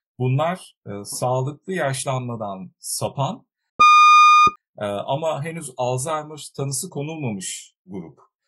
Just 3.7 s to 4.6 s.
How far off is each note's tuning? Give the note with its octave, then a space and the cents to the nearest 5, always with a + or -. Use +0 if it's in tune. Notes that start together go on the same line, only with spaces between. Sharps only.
D#6 -35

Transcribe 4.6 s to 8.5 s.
e, ama henüz Alzheimer tanısı konulmamış grup.